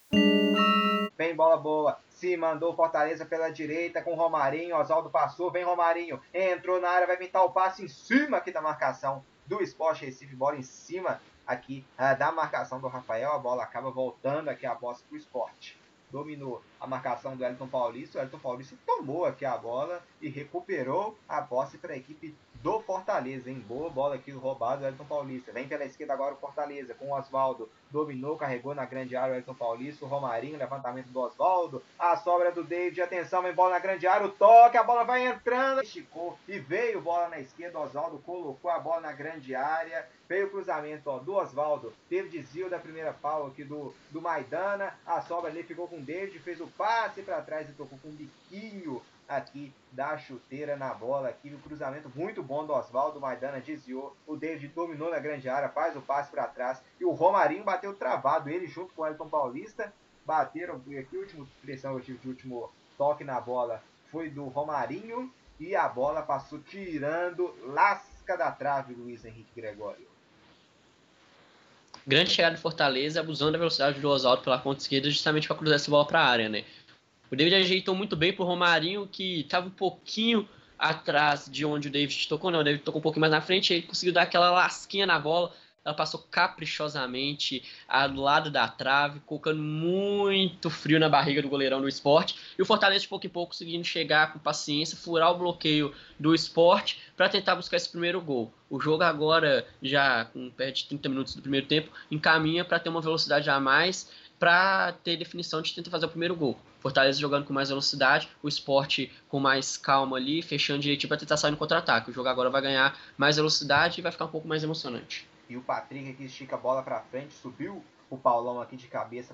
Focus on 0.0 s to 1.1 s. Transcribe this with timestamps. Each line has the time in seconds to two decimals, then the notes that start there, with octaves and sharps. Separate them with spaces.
0.13 G3 G#3 D4 B6 F7
0.56 C#6 E6 A#6 F7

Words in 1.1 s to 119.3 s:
Vem bola boa. Se mandou o Fortaleza pela direita com o Romarinho. Oswaldo passou, vem Romarinho. Entrou na área, vai pintar o passe em cima aqui da marcação do Esporte Recife. Bola em cima aqui uh, da marcação do Rafael. A bola acaba voltando aqui a bola para o esporte. Dominou a marcação do Elton Paulista. O Elton Paulista tomou aqui a bola e recuperou a posse para a equipe do Fortaleza, hein? Boa bola aqui roubado do Elton Paulista. Vem pela esquerda agora o Fortaleza com o Oswaldo. Dominou, carregou na grande área o Elton Paulista. O Romarinho, levantamento do Oswaldo. A sobra do David. Atenção, vem bola na grande área. O toque, a bola vai entrando. Esticou e veio bola na esquerda. O Oswaldo colocou a bola na grande área. Veio o cruzamento ó, do Oswaldo. Teve desvio da primeira pau aqui do, do Maidana. A sobra ali ficou com o David. Fez o passe para trás e tocou com um biquinho aqui da chuteira na bola aqui, o cruzamento muito bom do Oswaldo, Maidana desviou, o David dominou na grande área, faz o passe para trás e o Romarinho bateu travado, ele junto com o Elton Paulista, bateram, aqui o último pressão tive de último toque na bola foi do Romarinho e a bola passou tirando lasca da trave Luiz Henrique Gregório. Grande chegada de Fortaleza, abusando da velocidade do Oswaldo pela ponta esquerda, justamente para cruzar essa bola para a área, né? O David ajeitou muito bem pro Romarinho, que estava um pouquinho atrás de onde o David tocou. Não, o David tocou um pouquinho mais na frente, ele conseguiu dar aquela lasquinha na bola ela passou caprichosamente do lado da trave, colocando muito frio na barriga do goleirão do esporte. E o Fortaleza, de pouco em pouco, conseguindo chegar com paciência, furar o bloqueio do esporte para tentar buscar esse primeiro gol. O jogo agora, já com perto de 30 minutos do primeiro tempo, encaminha para ter uma velocidade a mais para ter definição de tentar fazer o primeiro gol. Fortaleza jogando com mais velocidade, o esporte com mais calma ali, fechando direitinho para tentar sair no contra-ataque. O jogo agora vai ganhar mais velocidade e vai ficar um pouco mais emocionante. E o Patrick aqui estica a bola para frente, subiu o Paulão aqui de cabeça